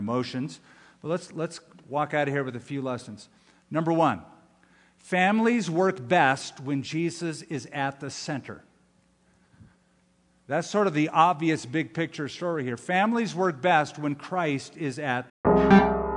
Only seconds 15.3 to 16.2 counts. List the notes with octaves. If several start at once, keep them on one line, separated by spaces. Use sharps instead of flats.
C2 C3 F3 G#3
G3